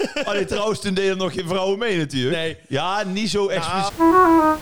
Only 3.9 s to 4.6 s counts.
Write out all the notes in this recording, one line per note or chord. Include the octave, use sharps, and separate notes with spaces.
E4
F#4
E4
D#4